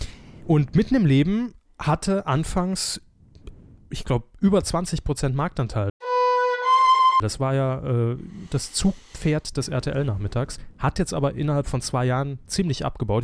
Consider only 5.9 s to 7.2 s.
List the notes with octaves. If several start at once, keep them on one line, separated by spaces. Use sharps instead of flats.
B4
C6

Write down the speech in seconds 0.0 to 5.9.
Und mitten im Leben hatte anfangs, ich glaube, über 20% Marktanteil.